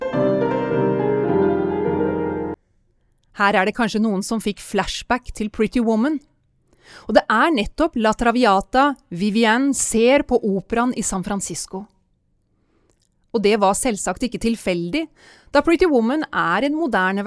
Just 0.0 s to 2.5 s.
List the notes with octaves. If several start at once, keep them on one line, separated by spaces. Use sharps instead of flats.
C5
C3 D#3 G3 D5
A#4
C5
C3 D#3 G3 A#4
G#4
F4
F2 D#3 G3 G4
F4
G4
G#4
F2 D#3 G3 A#4
A#4
C5
A#4